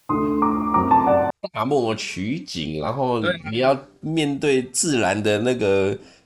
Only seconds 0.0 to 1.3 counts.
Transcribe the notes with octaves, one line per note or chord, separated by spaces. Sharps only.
D2 D3 A3 C6 D#6
A#5 D6
F#2 F#3 C4 A#5 D6
A5 C6
D5 F#5